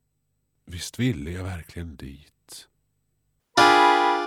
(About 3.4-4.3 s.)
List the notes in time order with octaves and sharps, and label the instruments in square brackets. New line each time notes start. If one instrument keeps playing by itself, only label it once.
[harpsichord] D4 F4 [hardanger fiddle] G#4 [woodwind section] A#4 G5 B5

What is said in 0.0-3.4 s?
Visst ville jag verkligen dit.